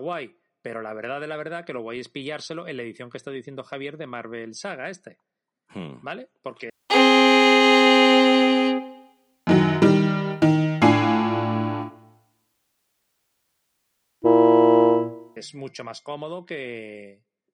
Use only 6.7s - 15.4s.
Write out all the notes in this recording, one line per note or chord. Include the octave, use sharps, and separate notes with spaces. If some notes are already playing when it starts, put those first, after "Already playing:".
C4 G#4
F#2 D#3 F#3
D#3 G3
D#3
A2 D4 F4 G#5 C7
A#2 E4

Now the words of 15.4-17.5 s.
es mucho más cómodo que,